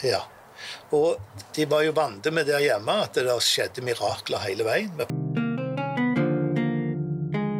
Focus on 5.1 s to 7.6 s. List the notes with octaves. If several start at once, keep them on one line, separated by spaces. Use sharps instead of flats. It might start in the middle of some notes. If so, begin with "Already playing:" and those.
Already playing: C2 C3 D#3
A#3
C4
C#4
B3
D#2 D3 F3 A#3
A#3
G#3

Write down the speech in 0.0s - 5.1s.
Ja. Og de var jo vant med der hjemme at det der skjedde mirakler hele veien med